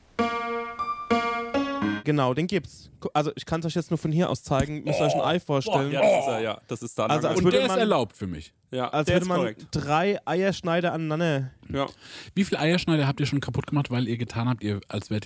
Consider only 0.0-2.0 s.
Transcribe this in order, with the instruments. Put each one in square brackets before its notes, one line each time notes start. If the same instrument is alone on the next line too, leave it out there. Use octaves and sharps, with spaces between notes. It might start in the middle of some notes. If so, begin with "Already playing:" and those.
[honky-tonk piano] A#3
D6
A#3
C#4
G#2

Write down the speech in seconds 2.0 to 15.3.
Genau, den gibt's. Also ich kann es euch jetzt nur von hier aus zeigen. Müsst ihr euch ein Ei Boah, vorstellen. ja, das ist er, ja. Das ist da. Also lang. als Und würde der ist man- erlaubt für mich. ja, Als der würde ist man korrekt. drei Eierschneider aneinander. Ja. Wie viele Eierschneider habt ihr schon kaputt gemacht, weil ihr getan habt, ihr, als wärt